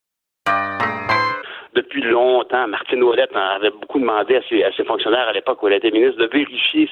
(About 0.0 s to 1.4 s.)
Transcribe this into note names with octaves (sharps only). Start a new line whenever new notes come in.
G2 D5 D#5 G5
A#2 A3 G#4 E5 A#5
A2 E4 B4 C5 C6